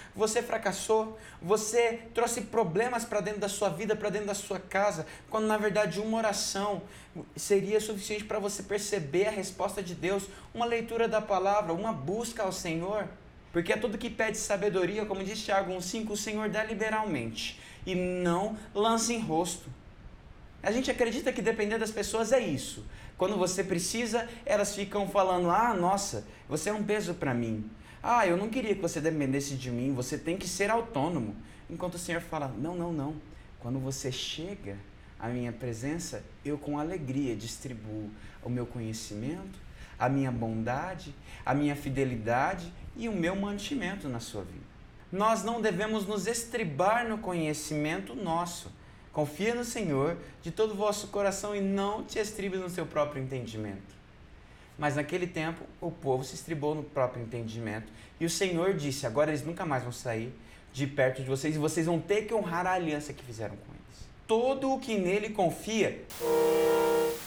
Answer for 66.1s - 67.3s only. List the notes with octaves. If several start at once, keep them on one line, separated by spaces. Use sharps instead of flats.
E3 G3 A#4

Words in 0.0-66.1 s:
você fracassou? Você trouxe problemas para dentro da sua vida, para dentro da sua casa, quando na verdade uma oração seria suficiente para você perceber a resposta de Deus, uma leitura da palavra, uma busca ao Senhor? Porque é tudo que pede sabedoria, como diz Tiago 1,5, o Senhor dá liberalmente e não lança em rosto. A gente acredita que depender das pessoas é isso. Quando você precisa, elas ficam falando: ah, nossa, você é um peso para mim. Ah, eu não queria que você dependesse de mim, você tem que ser autônomo. Enquanto o Senhor fala: não, não, não. Quando você chega à minha presença, eu com alegria distribuo o meu conhecimento, a minha bondade, a minha fidelidade e o meu mantimento na sua vida. Nós não devemos nos estribar no conhecimento nosso Confia no Senhor de todo o vosso coração e não te estribe no seu próprio entendimento. Mas naquele tempo o povo se estribou no próprio entendimento e o Senhor disse: agora eles nunca mais vão sair de perto de vocês e vocês vão ter que honrar a aliança que fizeram com eles. Todo o que nele confia